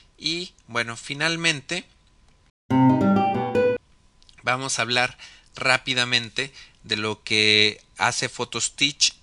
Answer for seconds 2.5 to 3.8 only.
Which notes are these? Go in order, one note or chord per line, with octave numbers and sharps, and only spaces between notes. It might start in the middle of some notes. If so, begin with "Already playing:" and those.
C3
D#4
G3
G4
B2
B4